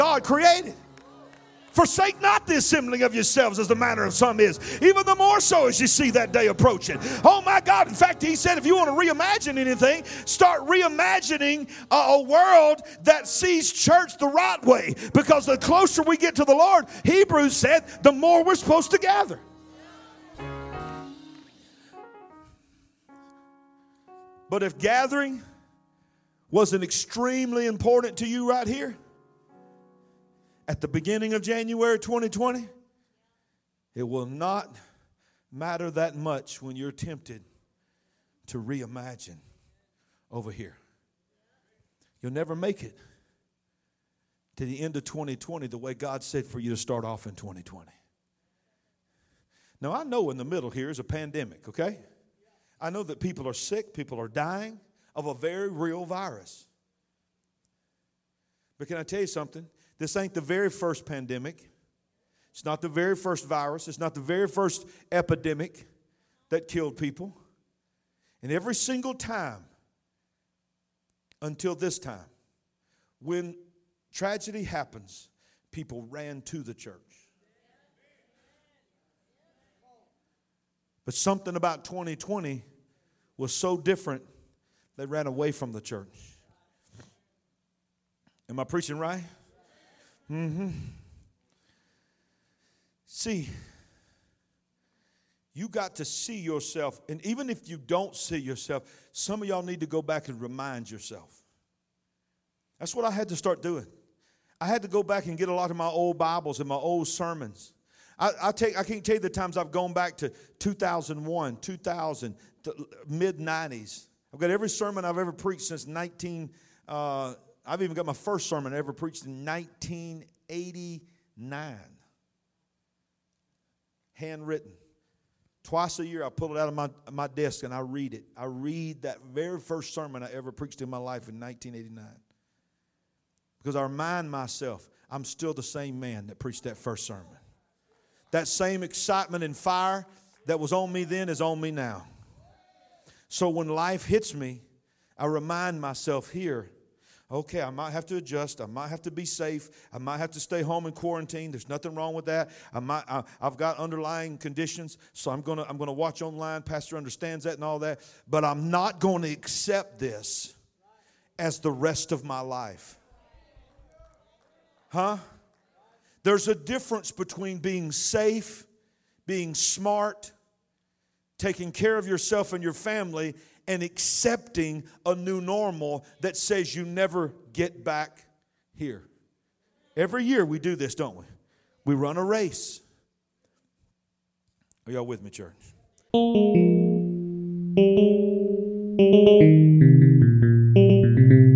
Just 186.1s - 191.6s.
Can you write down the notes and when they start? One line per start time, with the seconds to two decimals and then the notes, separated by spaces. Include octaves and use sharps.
186.14 A#3
186.35 G#3
186.55 F3
187.77 G3
187.97 G#3
188.99 G3
189.13 G#3
189.26 G#3
189.40 D#3
189.81 C3
190.01 C3
190.22 A#2
190.42 A#2
190.76 G3
190.89 G3
191.03 A#2
191.17 C3
191.30 C3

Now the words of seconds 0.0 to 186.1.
God created? Forsake not the assembling of yourselves as the manner of some is, even the more so as you see that day approaching. Oh my God. In fact, he said if you want to reimagine anything, start reimagining a, a world that sees church the right way. Because the closer we get to the Lord, Hebrews said, the more we're supposed to gather. But if gathering wasn't extremely important to you right here, at the beginning of January 2020, it will not matter that much when you're tempted to reimagine over here. You'll never make it to the end of 2020 the way God said for you to start off in 2020. Now, I know in the middle here is a pandemic, okay? I know that people are sick, people are dying of a very real virus. But can I tell you something? This ain't the very first pandemic. It's not the very first virus. It's not the very first epidemic that killed people. And every single time until this time, when tragedy happens, people ran to the church. But something about 2020 was so different, they ran away from the church. Am I preaching right? Mm-hmm. See, you got to see yourself, and even if you don't see yourself, some of y'all need to go back and remind yourself. That's what I had to start doing. I had to go back and get a lot of my old Bibles and my old sermons. I, I, take, I can't tell you the times I've gone back to 2001, 2000, mid 90s. I've got every sermon I've ever preached since 19, uh, I've even got my first sermon I ever preached in 1989. Handwritten. Twice a year, I pull it out of my, my desk and I read it. I read that very first sermon I ever preached in my life in 1989. Because I remind myself, I'm still the same man that preached that first sermon. That same excitement and fire that was on me then is on me now. So when life hits me, I remind myself here okay, I might have to adjust. I might have to be safe. I might have to stay home in quarantine. There's nothing wrong with that. I might, I, have got underlying conditions, so I'm going to I'm gonna watch online. Pastor understands that and all that. But I'm not going to accept this as the rest of my life. Huh? There's a difference between being safe, being smart, taking care of yourself and your family, and accepting a new normal that says you never get back here. Every year we do this, don't we? We run a race. Are y'all with me, church?